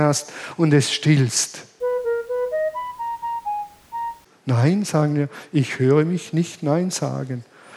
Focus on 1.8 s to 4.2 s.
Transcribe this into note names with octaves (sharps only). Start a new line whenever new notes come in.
B4
A#4
B4
D#5
B5
A#5
A#5
G#5
A#5